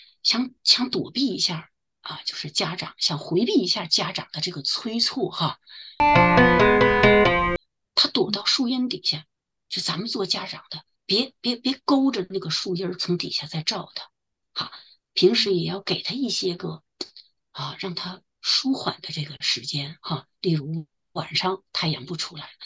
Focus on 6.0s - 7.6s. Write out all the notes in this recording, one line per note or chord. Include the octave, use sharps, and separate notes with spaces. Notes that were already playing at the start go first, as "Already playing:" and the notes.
Already playing: D4
F3
B3
G#3
B3
G#3
F3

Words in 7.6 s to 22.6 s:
他躲到树荫底下，就咱们做家长的，别别别勾着那个树荫从底下再照他，哈，平时也要给他一些个啊，让他舒缓的这个时间哈，例如晚上太阳不出来，